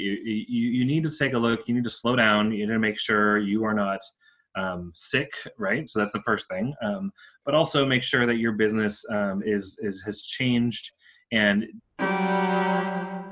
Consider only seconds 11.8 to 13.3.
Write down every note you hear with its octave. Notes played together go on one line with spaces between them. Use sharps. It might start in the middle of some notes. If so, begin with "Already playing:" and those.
F#3 G3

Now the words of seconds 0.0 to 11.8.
You, you, you need to take a look, you need to slow down, you need to make sure you are not um, sick, right? So that's the first thing. Um, but also make sure that your business um, is is has changed and